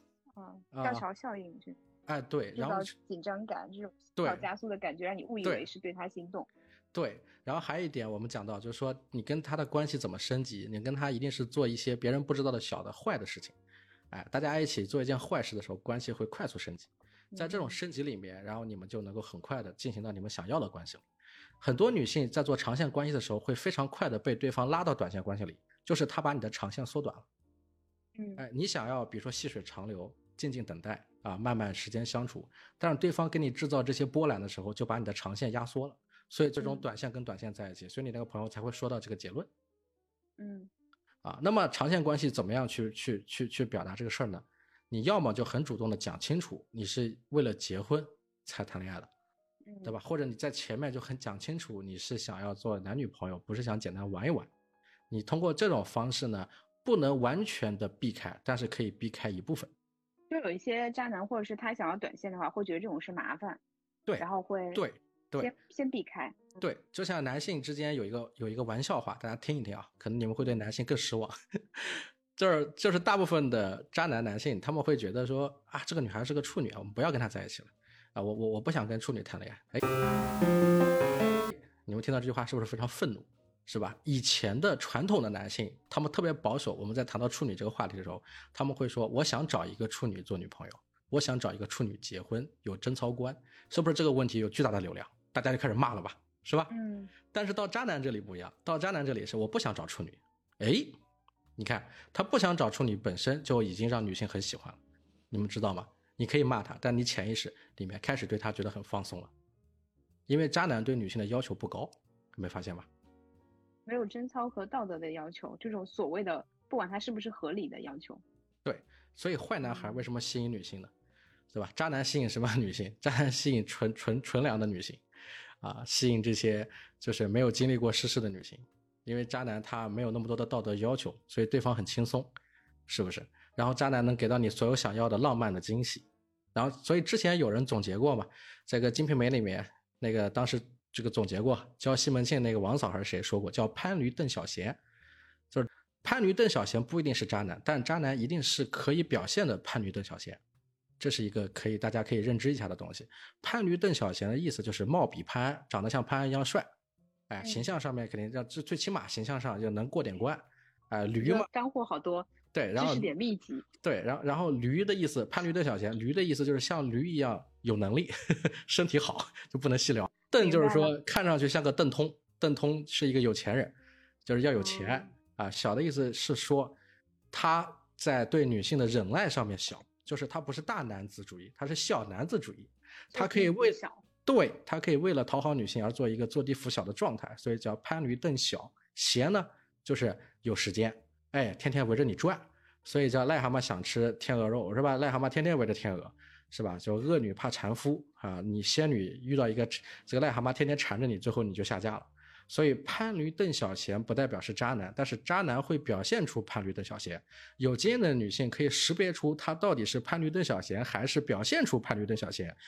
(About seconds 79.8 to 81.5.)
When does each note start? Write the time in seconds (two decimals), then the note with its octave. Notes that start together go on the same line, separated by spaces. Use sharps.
79.83 C3
80.02 C#2
80.22 C#2
80.42 F3
80.62 F3
80.80 C4
81.01 C#3
81.20 A3